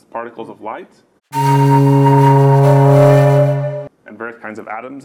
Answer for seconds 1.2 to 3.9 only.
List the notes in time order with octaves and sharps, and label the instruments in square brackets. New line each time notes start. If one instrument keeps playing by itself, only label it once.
[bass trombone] C#3 [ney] A#5
[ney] D5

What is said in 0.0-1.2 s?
particles of light,